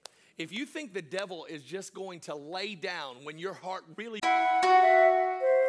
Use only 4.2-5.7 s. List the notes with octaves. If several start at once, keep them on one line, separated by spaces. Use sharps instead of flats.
E4 F#5
F#4
E5
C5